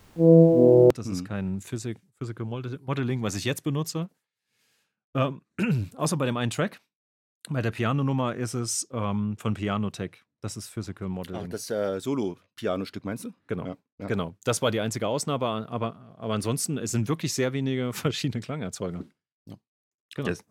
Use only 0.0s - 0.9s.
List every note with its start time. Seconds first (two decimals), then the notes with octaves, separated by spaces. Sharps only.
0.19 E3
0.54 B2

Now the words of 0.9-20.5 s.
Das ist Mhm. kein Physik, Physical Model- Modeling, was ich jetzt benutze. Ähm, außer bei dem einen Track. Bei der Piano-Nummer ist es ähm, von Pianotech. Das ist Physical Modeling. Ach, das äh, Solo-Piano-Stück, meinst du? genau. Ja, ja. Genau. Das war die einzige Ausnahme, aber, aber ansonsten, es sind wirklich sehr wenige verschiedene Klangerzeuger. Ja. Genau.